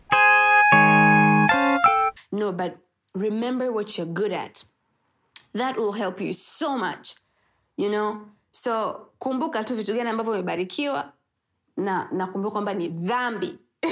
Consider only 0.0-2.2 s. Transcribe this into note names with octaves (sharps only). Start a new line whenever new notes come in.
G#4 C5 G#5
D#3 G#3 C#5
C#4 C5 F5 A5
A4 G5 E6